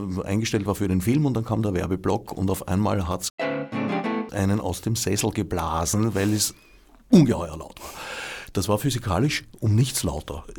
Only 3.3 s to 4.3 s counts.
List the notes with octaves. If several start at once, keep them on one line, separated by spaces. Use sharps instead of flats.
D2 C#4 B4 C5 E5
A2 C#3 A3 C4 D4
F3 G#3 C#4 D4 G4
A3 B3 E4 A4